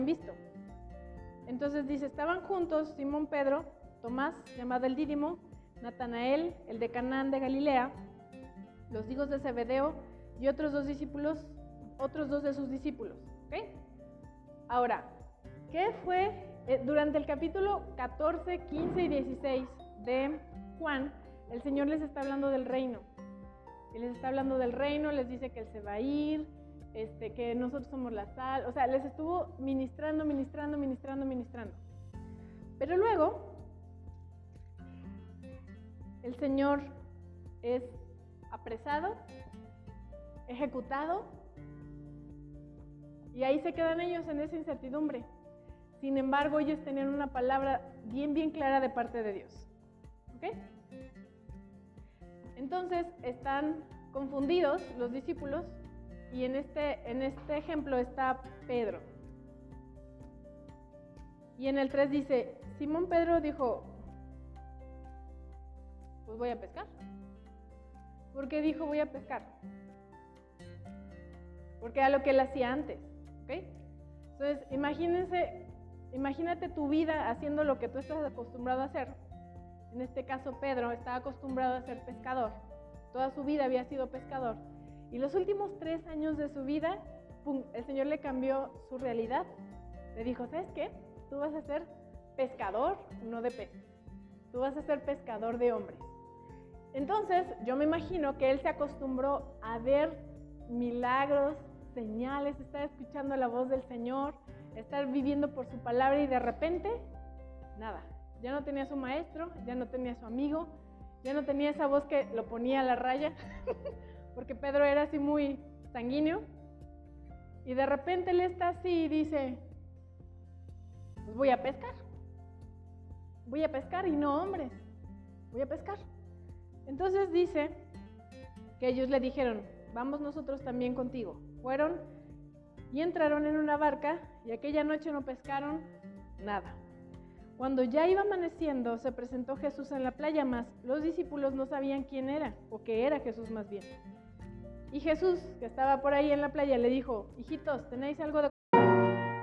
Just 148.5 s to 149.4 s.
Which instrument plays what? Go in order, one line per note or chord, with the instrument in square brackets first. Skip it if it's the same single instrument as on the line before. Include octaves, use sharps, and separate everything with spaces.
[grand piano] A#2 F#3 A#4 A#5